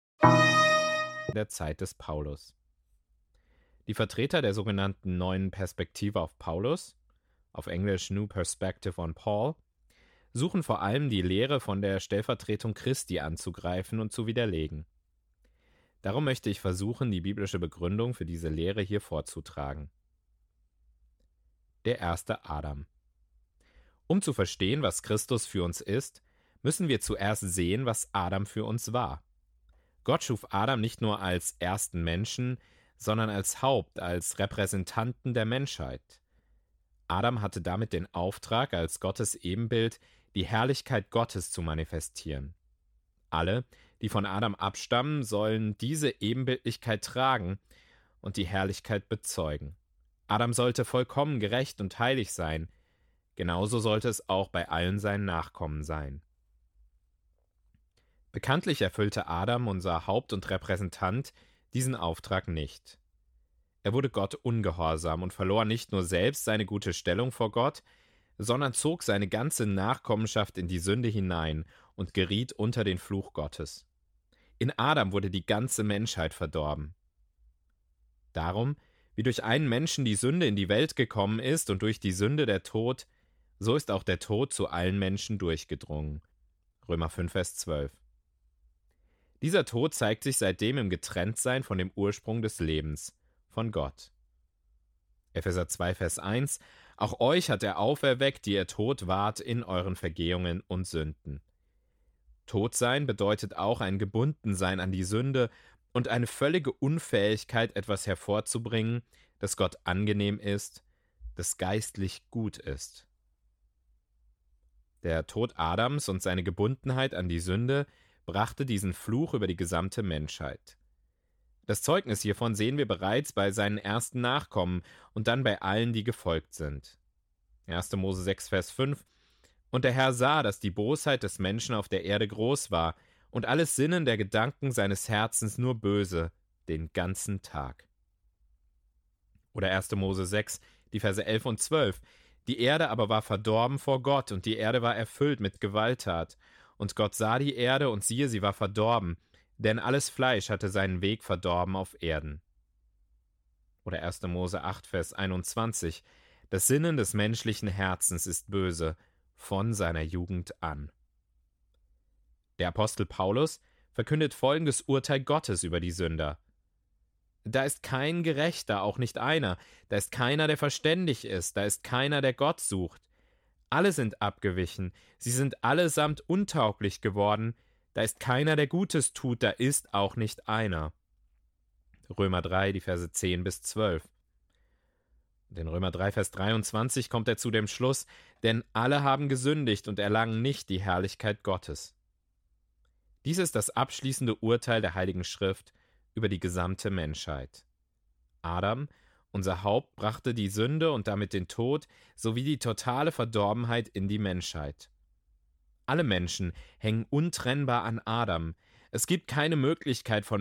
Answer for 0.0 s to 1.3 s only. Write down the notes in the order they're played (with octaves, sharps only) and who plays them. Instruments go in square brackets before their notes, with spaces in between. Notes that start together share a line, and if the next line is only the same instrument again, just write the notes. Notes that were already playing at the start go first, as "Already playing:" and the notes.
[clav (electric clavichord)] B2 E3 D#4 [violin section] D#5 D#6 A#6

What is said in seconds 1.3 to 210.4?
der Zeit des Paulus. Die Vertreter der sogenannten neuen Perspektive auf Paulus, auf Englisch New Perspective on Paul, suchen vor allem die Lehre von der Stellvertretung Christi anzugreifen und zu widerlegen. Darum möchte ich versuchen, die biblische Begründung für diese Lehre hier vorzutragen. Der erste Adam. Um zu verstehen, was Christus für uns ist, müssen wir zuerst sehen, was Adam für uns war. Gott schuf Adam nicht nur als ersten Menschen, sondern als Haupt, als Repräsentanten der Menschheit. Adam hatte damit den Auftrag, als Gottes Ebenbild die Herrlichkeit Gottes zu manifestieren. Alle, die von Adam abstammen, sollen diese Ebenbildlichkeit tragen und die Herrlichkeit bezeugen. Adam sollte vollkommen gerecht und heilig sein, genauso sollte es auch bei allen seinen Nachkommen sein. Bekanntlich erfüllte Adam, unser Haupt und Repräsentant, diesen Auftrag nicht. Er wurde Gott ungehorsam und verlor nicht nur selbst seine gute Stellung vor Gott, sondern zog seine ganze Nachkommenschaft in die Sünde hinein und geriet unter den Fluch Gottes. In Adam wurde die ganze Menschheit verdorben. Darum, wie durch einen Menschen die Sünde in die Welt gekommen ist und durch die Sünde der Tod, so ist auch der Tod zu allen Menschen durchgedrungen. Römer 5, Vers 12. Dieser Tod zeigt sich seitdem im Getrenntsein von dem Ursprung des Lebens, von Gott. Epheser 2, Vers 1 Auch euch hat er auferweckt, die ihr tot wart in euren Vergehungen und Sünden. Tot sein bedeutet auch ein Gebundensein an die Sünde und eine völlige Unfähigkeit, etwas hervorzubringen, das Gott angenehm ist, das geistlich gut ist. Der Tod Adams und seine Gebundenheit an die Sünde brachte diesen Fluch über die gesamte Menschheit. Das Zeugnis hiervon sehen wir bereits bei seinen ersten Nachkommen und dann bei allen, die gefolgt sind. 1. Mose 6, Vers 5 Und der Herr sah, dass die Bosheit des Menschen auf der Erde groß war, und alles Sinnen der Gedanken seines Herzens nur böse, den ganzen Tag. Oder 1. Mose 6, die Verse 11 und 12. Die Erde aber war verdorben vor Gott, und die Erde war erfüllt mit Gewalttat. Und Gott sah die Erde, und siehe, sie war verdorben, denn alles Fleisch hatte seinen Weg verdorben auf Erden. Oder 1. Mose 8, Vers 21 Das Sinnen des menschlichen Herzens ist böse, von seiner Jugend an. Der Apostel Paulus verkündet folgendes Urteil Gottes über die Sünder. Da ist kein Gerechter, auch nicht einer. Da ist keiner, der verständig ist. Da ist keiner, der Gott sucht. Alle sind abgewichen. Sie sind allesamt untauglich geworden. Da ist keiner, der Gutes tut. Da ist auch nicht einer. Römer 3, die Verse 10 bis 12. In Römer 3, Vers 23 kommt er zu dem Schluss, denn alle haben gesündigt und erlangen nicht die Herrlichkeit Gottes. Dies ist das abschließende Urteil der Heiligen Schrift über die gesamte Menschheit. Adam, unser Haupt, brachte die Sünde und damit den Tod sowie die totale Verdorbenheit in die Menschheit. Alle Menschen hängen untrennbar an Adam. Es gibt keine Möglichkeit von